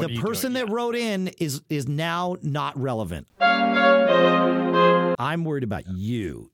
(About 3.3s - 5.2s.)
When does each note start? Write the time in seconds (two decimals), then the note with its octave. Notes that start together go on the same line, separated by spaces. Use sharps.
3.41 G3 A#3 C#4 C#5 F5
3.74 C#5 F5
4.07 F3 G#3 C4 C5 D#5
4.73 F3 C4 G#4 C5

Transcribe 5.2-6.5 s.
I'm worried about you.